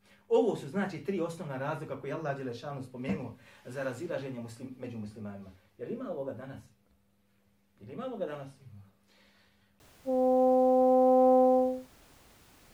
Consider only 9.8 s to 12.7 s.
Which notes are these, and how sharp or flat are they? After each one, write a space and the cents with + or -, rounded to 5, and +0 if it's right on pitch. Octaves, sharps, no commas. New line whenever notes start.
C4 -35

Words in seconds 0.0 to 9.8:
Ovo su znači tri osnovna razloga koje Allah Đelešanu spomenuo za razilaženje muslim, među muslimanima. Jer ima ovoga danas? Jer ima ovoga danas?